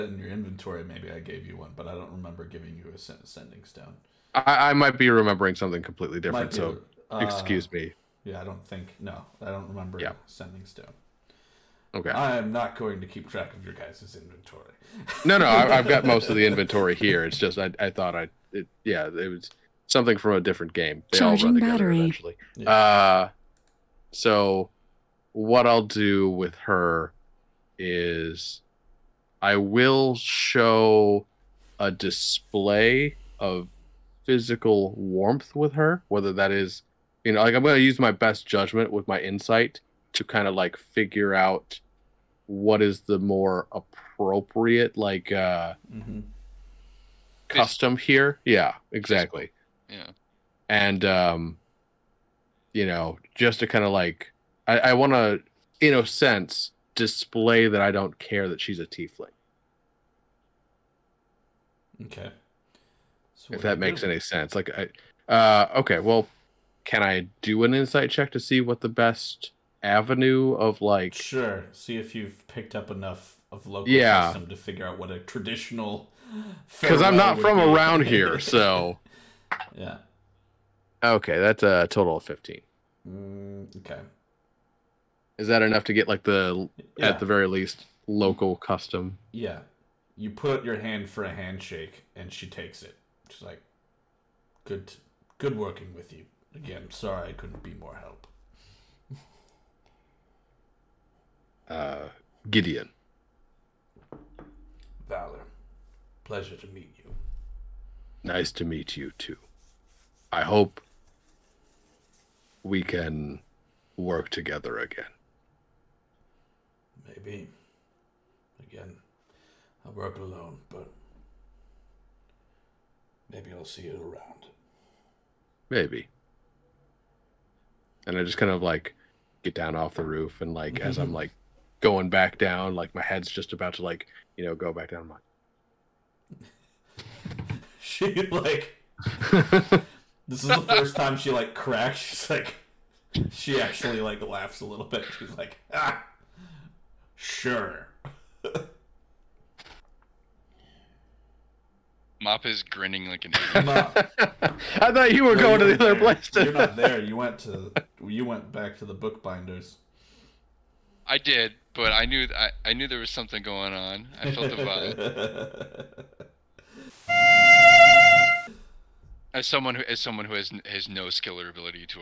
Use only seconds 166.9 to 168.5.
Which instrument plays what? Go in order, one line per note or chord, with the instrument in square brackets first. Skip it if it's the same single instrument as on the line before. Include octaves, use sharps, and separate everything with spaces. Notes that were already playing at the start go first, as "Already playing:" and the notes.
[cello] F5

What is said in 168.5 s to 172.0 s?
As someone who as someone who has has no skill or ability to